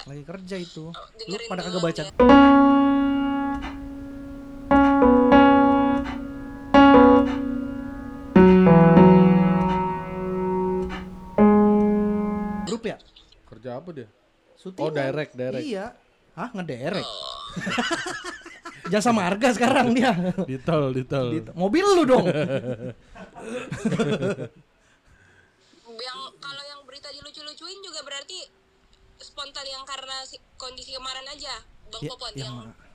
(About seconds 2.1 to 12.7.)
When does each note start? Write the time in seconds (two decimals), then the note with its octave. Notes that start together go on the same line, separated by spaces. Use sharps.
2.20 B3
2.29 C#4
4.71 C#4
5.02 B3
5.32 C#4
6.74 C#4
6.94 B3
8.36 F#3
8.66 E3
8.97 F#3
11.38 G#3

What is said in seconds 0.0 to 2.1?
Lagi kerja itu. Oh, Lu pada kagak baca ya.